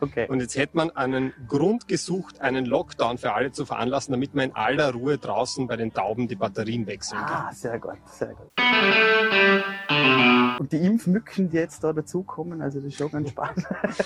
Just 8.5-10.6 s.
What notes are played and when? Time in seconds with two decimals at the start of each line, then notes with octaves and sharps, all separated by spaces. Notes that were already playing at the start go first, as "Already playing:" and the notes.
8.59 B3
8.73 A3
8.82 G3
8.91 A3
9.32 G3
9.90 D3
10.04 C3
10.19 B2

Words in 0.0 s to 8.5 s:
Okay. Und jetzt hätte man einen Grund gesucht, einen Lockdown für alle zu veranlassen, damit man in aller Ruhe draußen bei den Tauben die Batterien wechseln kann. Ah, sehr gut, sehr gut.